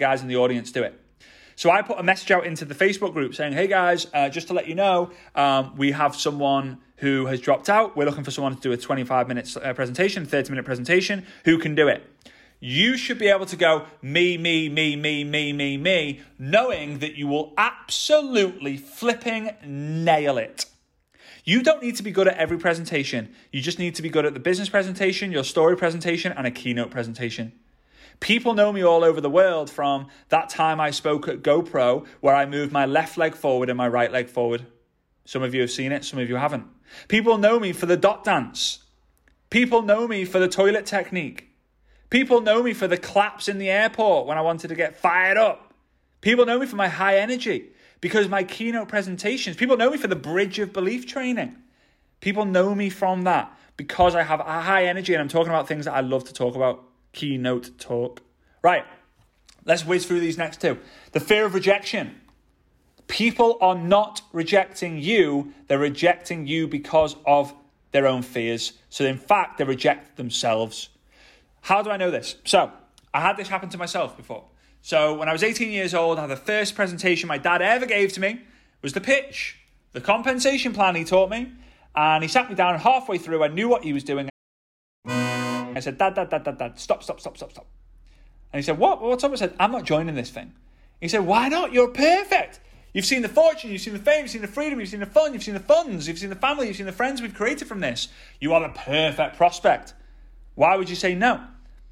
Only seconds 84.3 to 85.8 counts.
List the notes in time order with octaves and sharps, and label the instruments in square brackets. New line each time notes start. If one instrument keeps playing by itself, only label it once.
[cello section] B2 B3 [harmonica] D#4 B4 C5